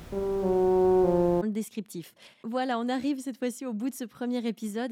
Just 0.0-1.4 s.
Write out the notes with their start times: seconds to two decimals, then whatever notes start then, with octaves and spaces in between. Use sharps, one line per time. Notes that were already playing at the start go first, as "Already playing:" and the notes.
0.12 G3
0.43 F#3
1.04 F3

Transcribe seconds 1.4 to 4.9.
le descriptif. On arrive cette fois-ci au bout de ce premier épisode